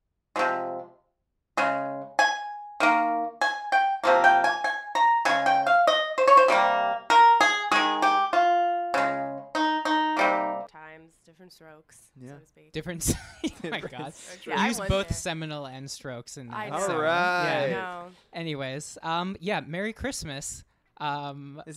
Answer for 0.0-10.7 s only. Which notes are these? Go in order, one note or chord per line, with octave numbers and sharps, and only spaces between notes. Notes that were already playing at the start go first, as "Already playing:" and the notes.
C3 F3 G#3
C#3 G#3
G#5
D#3 A#3
G#5
G5
C3 F3 A#3
G5
G#5
G#5
A#5
C#3 G#3 G#5
G5
F5
D#5
C5
C#5
C5
C3 G3 A#3
A#4
G#4
D#3 G#3 G#4
G4
F4
C#3 G#3
D#4
D#4
C3 G3 A#3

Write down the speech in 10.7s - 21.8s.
times, different strokes, Yeah. so to speak. Different. oh my god. Yeah, I Use both there. seminal and strokes in I that. know. so, right. Yeah. know. Anyways, um, yeah. Merry Christmas. Um, is